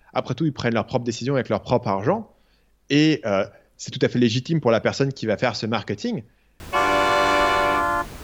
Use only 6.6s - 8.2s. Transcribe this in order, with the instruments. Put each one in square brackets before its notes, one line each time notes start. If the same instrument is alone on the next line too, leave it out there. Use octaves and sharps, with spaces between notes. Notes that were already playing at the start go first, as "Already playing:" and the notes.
[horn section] G2 F#4 D5 [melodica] D4 F4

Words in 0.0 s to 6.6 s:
Après tout, ils prennent leur propre décision avec leur propre argent, et euh, c'est tout à fait légitime pour la personne qui va faire ce marketing